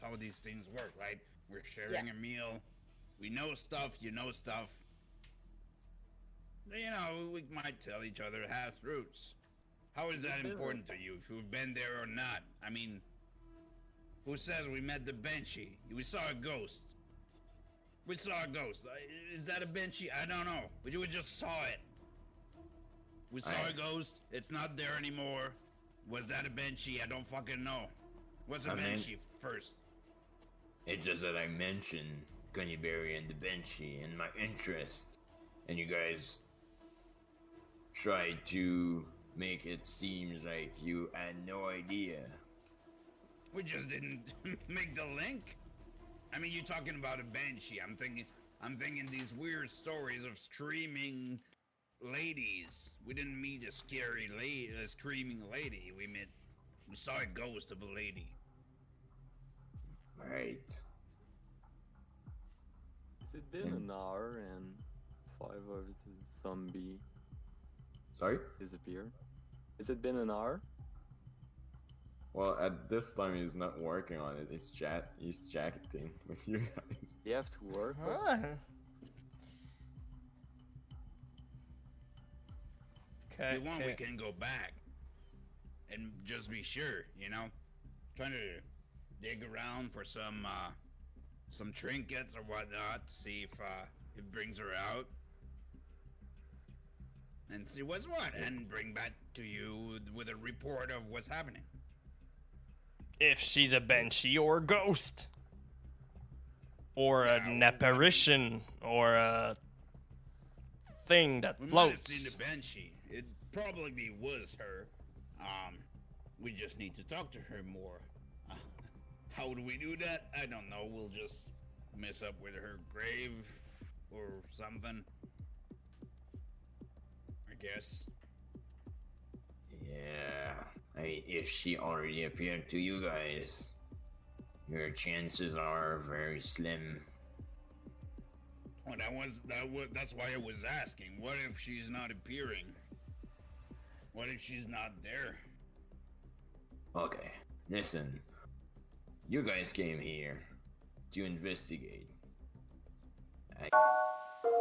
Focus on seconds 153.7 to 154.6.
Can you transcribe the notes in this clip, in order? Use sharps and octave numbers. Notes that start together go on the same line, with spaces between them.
D#5 F#5 A5 C#6 F#6
A#4 F5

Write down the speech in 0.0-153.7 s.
how these things work, right? We're sharing Yeah. a meal. We know stuff. You know stuff. You know, we might tell each other half truths. How is that important to you? If you've been there or not? I mean, who says we met the Banshee? We saw a ghost. We saw a ghost. Is that a Banshee? I don't know. But you just saw it. We saw I- a ghost. It's not there anymore. Was that a Banshee? I don't fucking know. What's a I mean- Banshee first? It's just that I mentioned Conyberry and the banshee and my interests, and you guys tried to make it seem like you had no idea. We just didn't make the link. I mean, you're talking about a banshee. I'm thinking, I'm thinking these weird stories of screaming ladies. We didn't meet a scary lady, a screaming lady. We met, we saw a ghost of a lady. Right. Has it been an hour and five of the zombie Sorry? disappeared? Has it been an hour? Well, at this time he's not working on it. It's chat. He's chatting with you guys. You have to work. or- Ah. If Okay. you want, we can go back and just be sure. You know, trying to dig around for some, uh, some trinkets or whatnot to see if uh, it brings her out. and see what's what, and bring back to you with a report of what's happening. If she's a banshee or a ghost, or Yeah, an apparition, or a thing that We might have floats. seen the banshee. It probably was her. Um, we just need to talk to her more. Uh, how do we do that? I don't know. We'll just mess up with her grave or something. I guess. Yeah. I mean, if she already appeared to you guys, your chances are very slim. Well, that was that was that's why I was asking. What if she's not appearing? What if she's not there? Okay, listen. You guys came here to investigate. I